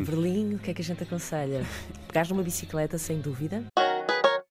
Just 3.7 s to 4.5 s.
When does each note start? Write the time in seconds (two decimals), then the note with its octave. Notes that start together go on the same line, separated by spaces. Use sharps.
3.77 D#3 F#3 C#4 F#4 A#4
4.09 G#4 B4
4.24 A#4 C#5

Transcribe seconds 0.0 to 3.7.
Berlim, o que é que a gente aconselha? Pegares numa bicicleta, sem dúvida.